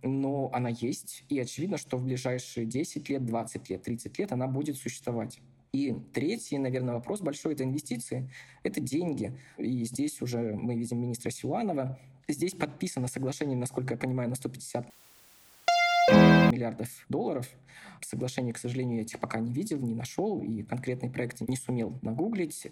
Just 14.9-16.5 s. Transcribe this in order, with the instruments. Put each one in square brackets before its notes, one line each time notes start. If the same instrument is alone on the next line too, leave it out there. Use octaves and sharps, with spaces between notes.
[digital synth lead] F5
[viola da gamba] E2 G#3 [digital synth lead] C5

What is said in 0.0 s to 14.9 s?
Но она есть, и очевидно, что в ближайшие 10 лет, 20 лет, 30 лет она будет существовать. И третий, наверное, вопрос большой— это инвестиции, это деньги. И здесь уже мы видим министра Силуанова, Здесь подписано соглашение, насколько я понимаю, на 150